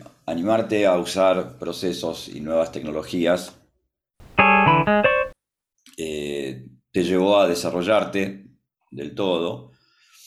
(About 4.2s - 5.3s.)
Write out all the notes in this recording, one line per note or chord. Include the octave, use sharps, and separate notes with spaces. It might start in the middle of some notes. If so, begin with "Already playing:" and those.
G3 G#4 A4 C#5
D3 E3 B5
G#3
C5 D5 C#6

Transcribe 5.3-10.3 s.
eh, te llevó a desarrollarte del todo,